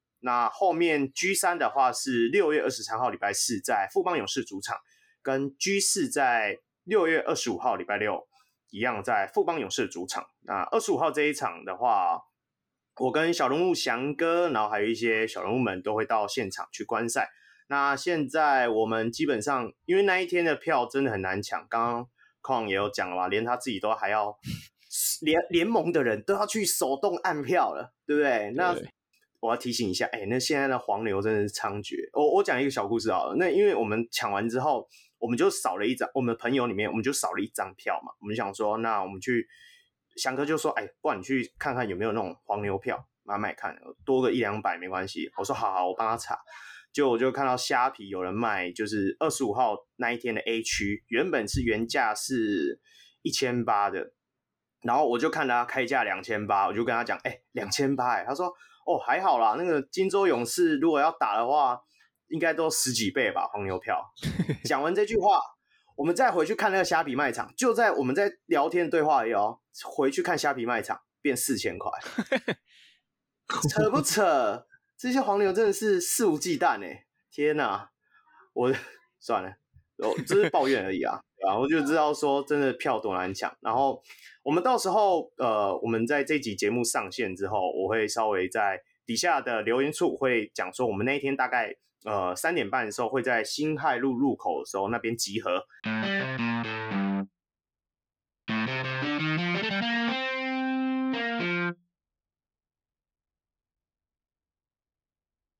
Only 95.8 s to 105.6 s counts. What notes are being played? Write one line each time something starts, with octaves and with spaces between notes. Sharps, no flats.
A2
G3
C3
A#2
A2
G2
A2
C3
C3
D3
D#3
F3
G3
A3
G3
A#3
C4
A#3
F3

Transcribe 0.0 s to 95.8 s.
那后面 G 三的话是六月二十三号礼拜四在富邦勇士主场，跟 G 四在六月二十五号礼拜六。一样在富邦勇士的主场。那二十五号这一场的话，我跟小人物翔哥，然后还有一些小人物们都会到现场去观赛。那现在我们基本上，因为那一天的票真的很难抢，刚刚矿也有讲了嘛，连他自己都还要联联盟的人都要去手动按票了，对不对？那我要提醒一下，哎，那现在的黄牛真的是猖獗。我我讲一个小故事好了，那因为我们抢完之后。我们就少了一张，我们的朋友里面我们就少了一张票嘛。我们想说，那我们去，翔哥就说，哎，不然你去看看有没有那种黄牛票，买买看，多个一两百没关系。我说好好，我帮他查。就我就看到虾皮有人卖，就是二十五号那一天的 A 区，原本是原价是 一千八的，然后我就看他开价两千八，我就跟他讲，哎，两千八，哎，他说，哦，还好啦，那个金州勇士如果要打的话。应该都十几倍吧，黄牛票。讲完这句话，我们再回去看那个虾皮卖场，就在我们在聊天对话里哦。回去看虾皮卖场，变四千块，扯不扯？这些黄牛真的是肆无忌惮哎！天哪，我算了，我只是抱怨而已啊。然后就知道说，真的票多难抢。然后我们到时候，呃，我们在这集节目上线之后，我会稍微在底下的留言处会讲说，我们那一天大概。呃，三点半的时候会在辛亥路入口的时候那边集合，